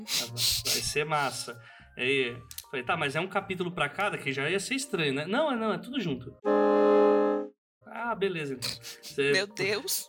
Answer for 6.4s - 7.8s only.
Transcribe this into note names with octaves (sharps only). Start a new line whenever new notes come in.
G#3 C4 D4 G#4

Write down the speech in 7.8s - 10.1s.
Ah, beleza, então. Você- Meu Deus.